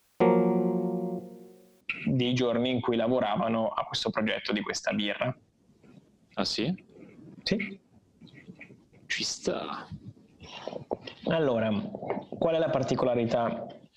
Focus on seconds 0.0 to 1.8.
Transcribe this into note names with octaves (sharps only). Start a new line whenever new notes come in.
F3 F#3 A#3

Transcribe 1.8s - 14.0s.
dei giorni in cui lavoravano a questo progetto di questa birra. Ah sì? Sì. Ci sta. Allora, qual è la particolarità